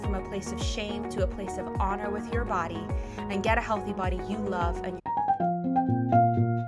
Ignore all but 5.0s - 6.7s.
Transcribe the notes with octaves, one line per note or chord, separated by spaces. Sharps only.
A#5
G#5
G5
F3 F5
C4
G5
A#2
A#2 F5
A#2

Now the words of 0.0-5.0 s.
from a place of shame to a place of honor with your body and get a healthy body you love and